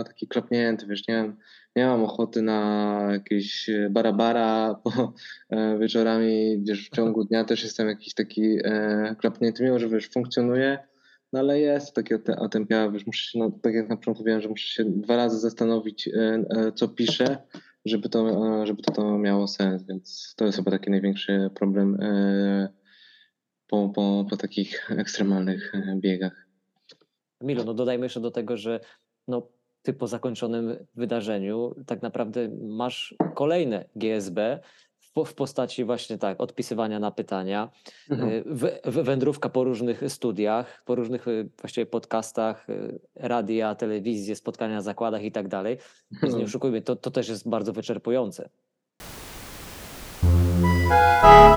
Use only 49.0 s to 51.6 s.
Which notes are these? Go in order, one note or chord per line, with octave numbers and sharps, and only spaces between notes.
F2
B5
B4 F5 G#5
D1 G#4 E5 B5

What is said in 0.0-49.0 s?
taki klapnięty, wiesz, nie mam, nie mam ochoty na jakieś barabara, bo e, wieczorami, wiesz, w ciągu dnia też jestem jakiś taki e, klapnięty, mimo że wiesz, funkcjonuje, no ale jest takie otępiałe, wiesz, muszę się, no, tak jak na początku mówiłem, że muszę się dwa razy zastanowić, e, e, co piszę, żeby to, e, żeby to, to miało sens, więc to jest chyba taki największy problem e, po, po, po takich ekstremalnych e, biegach. Milu, no dodajmy jeszcze do tego, że no, ty po zakończonym wydarzeniu tak naprawdę masz kolejne GSB w, po- w postaci właśnie tak, odpisywania na pytania, y, w, w, wędrówka po różnych studiach, po różnych y, właściwie podcastach, y, radia, telewizje, spotkania na zakładach i tak dalej. Więc nie oszukujmy, to, to też jest bardzo wyczerpujące.